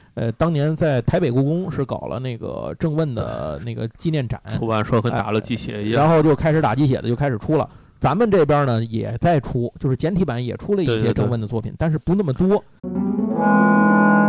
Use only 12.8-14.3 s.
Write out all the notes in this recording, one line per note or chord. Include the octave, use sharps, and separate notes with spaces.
F#3
G3
G#3
A3
A2 E3 G#3 A#3
C4
F4
D#4
D4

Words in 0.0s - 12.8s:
呃当年在台北故宫是搞了那个郑问的那个纪念展，出版社跟打了鸡血一样，然后就开始打鸡血的就开始出了。咱们这边呢也在出，就是简体版也出了一些郑问的作品，但是不那么多，